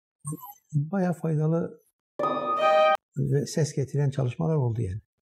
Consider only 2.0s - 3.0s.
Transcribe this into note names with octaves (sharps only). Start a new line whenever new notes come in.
D5 D#6
D#5 G5